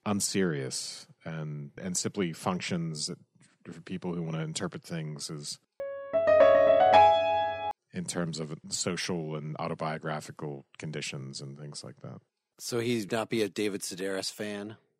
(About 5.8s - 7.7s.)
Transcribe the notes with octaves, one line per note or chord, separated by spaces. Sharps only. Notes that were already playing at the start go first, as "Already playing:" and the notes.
Already playing: C#5
E5
D#5
C#5 E5
D#5
E5
F#5
E5 G#5